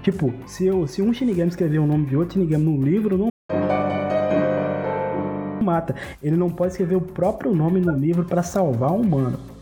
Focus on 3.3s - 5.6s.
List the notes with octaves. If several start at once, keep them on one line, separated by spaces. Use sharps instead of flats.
G1 G2 F#3 C5 D#5
D5 F#5
D5 F#5
C5 D#5
G1 G2 F#3 C5 D#5
A#4 D5
A4 C5
G1 G2 F#3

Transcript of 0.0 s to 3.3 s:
Tipo, se, eu, se um Shinigami escrever o nome de outro Shinigami no livro, não